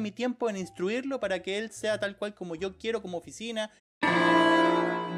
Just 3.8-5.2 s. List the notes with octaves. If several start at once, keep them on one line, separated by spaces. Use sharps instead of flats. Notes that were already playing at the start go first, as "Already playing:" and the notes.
A#1 F3 D4 E4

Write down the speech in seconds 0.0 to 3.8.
mi tiempo en instruirlo para que él sea tal cual como yo quiero como oficina.